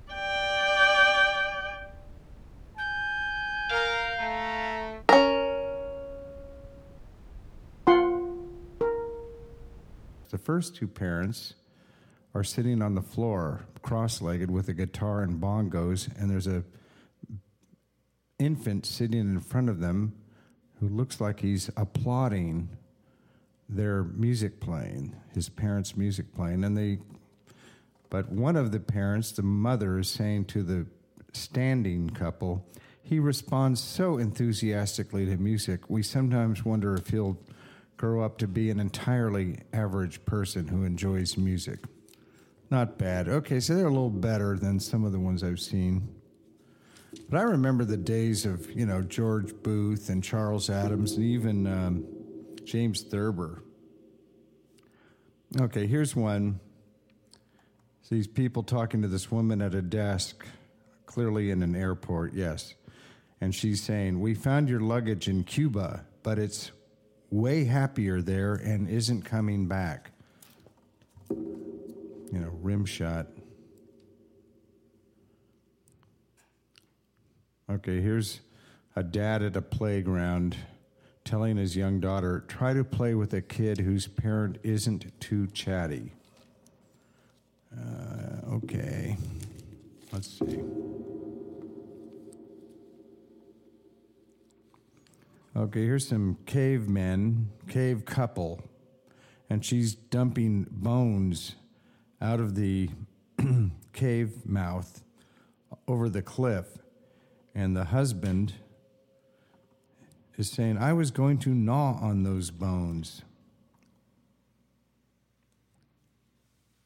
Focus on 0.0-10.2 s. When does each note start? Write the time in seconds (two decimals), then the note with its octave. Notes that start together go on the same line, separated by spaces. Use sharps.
0.13 D5 G5
2.77 G#5 G6
3.71 A#4 F5
4.19 A3 A#5
5.09 C#4 A#4
7.87 F4 F#5 C6
8.81 A#4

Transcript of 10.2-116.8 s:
The first two parents are sitting on the floor, cross legged, with a guitar and bongos, and there's a infant sitting in front of them who looks like he's applauding their music playing, his parents' music playing, and they but one of the parents, the mother, is saying to the standing couple, he responds so enthusiastically to music, we sometimes wonder if he'll grow up to be an entirely average person who enjoys music. Not bad. Okay, so they're a little better than some of the ones I've seen. But I remember the days of, you know, George Booth and Charles Addams and even um, James Thurber. Okay, here's one these people talking to this woman at a desk, clearly in an airport, yes. And she's saying, We found your luggage in Cuba, but it's way happier there and isn't coming back. You know, rim shot. Okay, here's a dad at a playground telling his young daughter, try to play with a kid whose parent isn't too chatty. Uh, okay. Let's see. Okay, here's some cavemen, cave couple, and she's dumping bones out of the cave mouth over the cliff. And the husband is saying, I was going to gnaw on those bones.